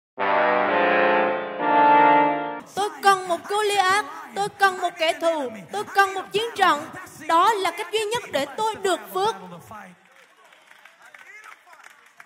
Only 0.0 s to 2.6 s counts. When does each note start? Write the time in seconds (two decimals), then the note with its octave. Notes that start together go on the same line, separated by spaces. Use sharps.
0.19 G2 B2
0.66 G#1 A2 F3 G#3 D4 C5
1.60 D3 D#3 F3 A#3 D4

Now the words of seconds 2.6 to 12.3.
Tôi cần một Goliath. Tôi cần một kẻ thù. Tôi cần một chiến trận. Đó là cách duy nhất để tôi được phước.